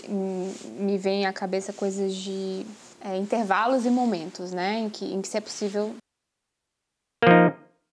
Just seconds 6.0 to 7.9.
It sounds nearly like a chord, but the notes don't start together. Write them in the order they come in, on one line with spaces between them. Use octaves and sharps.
A#3 F3 D#4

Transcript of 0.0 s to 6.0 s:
me vem à cabeça coisas de é, intervalos e momentos, né? Em que, em que é possível